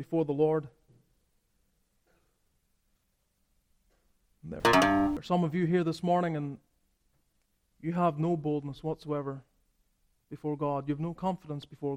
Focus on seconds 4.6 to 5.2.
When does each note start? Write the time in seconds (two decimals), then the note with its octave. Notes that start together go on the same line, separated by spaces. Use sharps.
4.65 A#2
4.73 F#2
4.82 G2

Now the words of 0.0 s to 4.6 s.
before the Lord, there